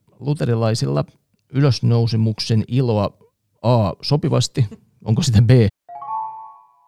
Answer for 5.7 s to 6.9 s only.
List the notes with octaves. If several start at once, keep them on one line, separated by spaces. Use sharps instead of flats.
F5
G#5
C#6
A5
B5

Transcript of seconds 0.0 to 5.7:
luterilaisilla ylösnousemuksen iloa A sopivasti onko sitä B